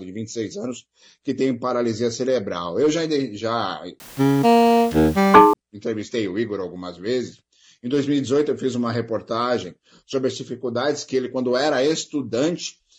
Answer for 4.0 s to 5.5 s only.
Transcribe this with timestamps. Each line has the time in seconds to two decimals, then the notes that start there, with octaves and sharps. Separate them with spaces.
4.19 C#3
4.44 A#3
4.94 D#2
5.16 G3
5.34 D#4 G#4 C6